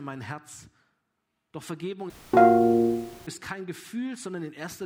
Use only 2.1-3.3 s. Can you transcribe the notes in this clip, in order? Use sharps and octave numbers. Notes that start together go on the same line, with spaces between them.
A#2 F#4 F5